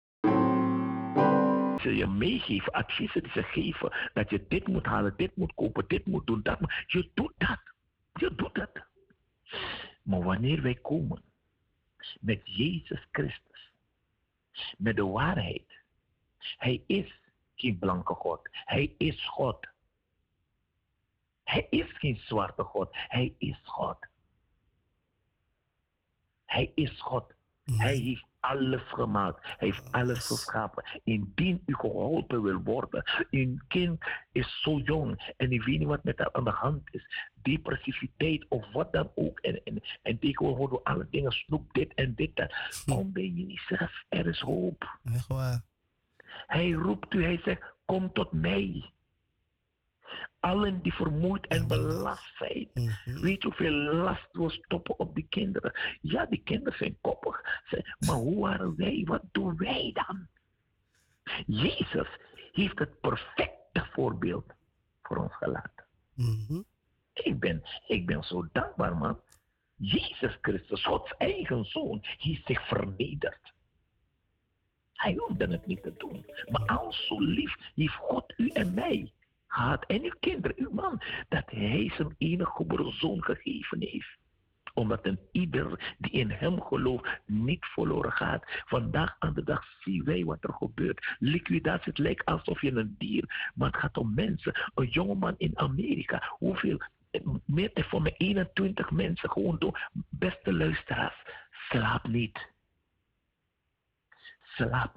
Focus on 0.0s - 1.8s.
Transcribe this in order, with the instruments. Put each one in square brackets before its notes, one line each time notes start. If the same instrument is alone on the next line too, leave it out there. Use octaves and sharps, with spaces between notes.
[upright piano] A2 F#3 C4
D3 G3 C4 G4 B4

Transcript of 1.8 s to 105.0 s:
ze je meegeven, adviezen die ze geven, dat je dit moet halen, dit moet kopen, dit moet doen, dat. Je doet dat. Je doet dat. Maar wanneer wij komen met Jezus Christus, met de waarheid, Hij is geen blanke God, Hij is God. Hij is geen zwarte God, Hij is God. Hij is God. Hij heeft alles gemaakt. Hij heeft alles geschapen. Indien u geholpen wil worden. Uw kind is zo jong en u weet niet wat met haar aan de hand is. Depressiviteit of wat dan ook. En, en, en tegenwoordig worden alle dingen snoep dit en dit. Dat. Kom bij Jezus. Er is hoop. Echt waar. Hij roept u. Hij zegt, kom tot mij. Allen die vermoeid en belast zijn. Weet je hoeveel last we stoppen op die kinderen? Ja, die kinderen zijn koppig. Maar hoe waren wij? Wat doen wij dan? Jezus heeft het perfecte voorbeeld voor ons gelaten. Mhm. Ik ben, ik ben zo dankbaar, man. Jezus Christus, Gods eigen zoon, heeft zich vernederd. Hij hoefde het niet te doen. Maar al zo lief heeft God u en mij En uw kinderen, uw man. Dat hij zijn enige geboren zoon gegeven heeft. Omdat een ieder die in hem gelooft niet verloren gaat. Vandaag aan de dag zien wij wat er gebeurt. Liquidatie, het lijkt alsof je een dier. Maar het gaat om mensen. Een jongeman in Amerika. Hoeveel meer dan voor mij 21 mensen gewoon door. Beste luisteraars, slaap niet. Slaap